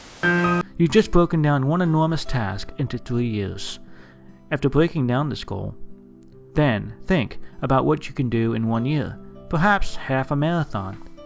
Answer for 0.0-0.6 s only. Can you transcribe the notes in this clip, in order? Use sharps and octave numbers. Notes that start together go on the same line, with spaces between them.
F3 G6
D#6